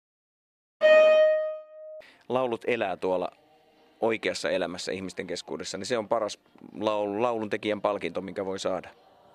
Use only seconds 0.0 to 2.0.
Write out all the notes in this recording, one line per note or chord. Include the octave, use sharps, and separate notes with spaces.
D#5